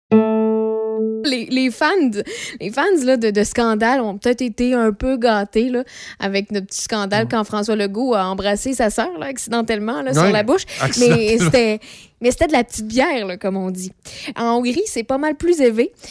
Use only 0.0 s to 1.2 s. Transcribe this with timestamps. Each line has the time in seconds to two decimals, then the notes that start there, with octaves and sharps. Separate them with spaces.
0.11 A3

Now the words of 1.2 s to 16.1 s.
Les, les fans, de- les fans là, de, de scandale ont peut-être été un peu gâtés là, avec notre petit scandale quand François Legault a embrassé sa sœur là, accidentellement là, sur la bouche. Mais c'était. Mais c'était de la petite bière, là, comme on dit. En Hongrie, c'est pas mal plus élevé.